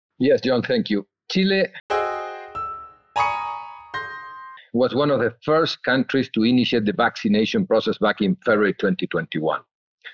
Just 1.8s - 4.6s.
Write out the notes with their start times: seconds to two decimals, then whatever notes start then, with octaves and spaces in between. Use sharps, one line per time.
1.90 F#4 G#4 C5 D#5 G5 E6
2.55 E6
3.16 G#5 A#5 B5 C#6 D#6 C#7
3.94 C6 G6 A#6